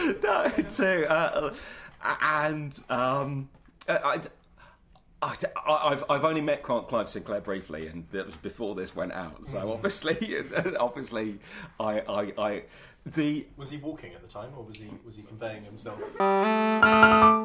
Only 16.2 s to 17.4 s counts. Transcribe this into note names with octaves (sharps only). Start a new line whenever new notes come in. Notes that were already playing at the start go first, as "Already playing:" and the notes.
Already playing: G3 D#6
A3
A3 F6
D#6
F6
D#6
D6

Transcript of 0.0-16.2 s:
no, too, uh, and um, I. I, have I've only met Grant Clive Sinclair briefly, and that was before this went out. So obviously, obviously, I, I, I the Was he walking at the time, or was he was he conveying himself?